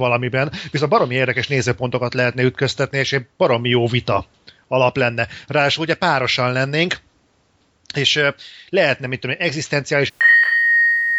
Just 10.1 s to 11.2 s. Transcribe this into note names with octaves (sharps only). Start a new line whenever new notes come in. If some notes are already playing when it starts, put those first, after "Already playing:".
A#6
B6
A#6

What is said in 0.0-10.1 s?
valamiben, viszont baromi érdekes nézőpontokat lehetne ütköztetni, és egy baromi jó vita alap lenne. Ráadásul ugye párosan lennénk, és lehetne, mit tudom én, egzisztenciális